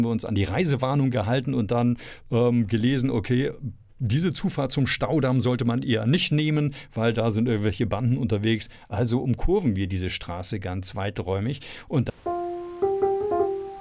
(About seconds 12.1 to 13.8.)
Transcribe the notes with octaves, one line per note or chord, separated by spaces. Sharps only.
F4
G4
G4
G#4
F4
G4